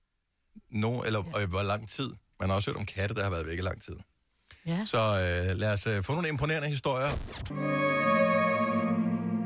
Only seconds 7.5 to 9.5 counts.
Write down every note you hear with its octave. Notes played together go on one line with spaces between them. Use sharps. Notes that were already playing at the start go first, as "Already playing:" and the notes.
Already playing: D3 G3 C4
C#5 D#5
A2 F3 A#3